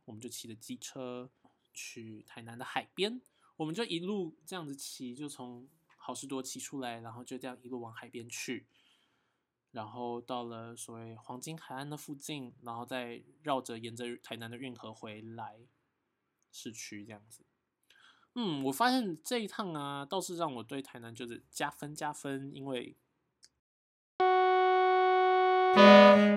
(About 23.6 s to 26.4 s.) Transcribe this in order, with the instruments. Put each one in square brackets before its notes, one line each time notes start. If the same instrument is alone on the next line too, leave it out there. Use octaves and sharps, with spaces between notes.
[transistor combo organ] F#4
[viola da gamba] G#3 [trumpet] B3 [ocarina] D5